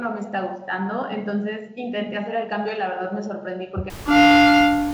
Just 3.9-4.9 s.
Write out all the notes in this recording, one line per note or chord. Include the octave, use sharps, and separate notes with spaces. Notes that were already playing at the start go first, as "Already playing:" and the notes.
D4 F5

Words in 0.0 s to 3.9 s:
no me está gustando, entonces intenté hacer el cambio y la verdad me sorprendí porque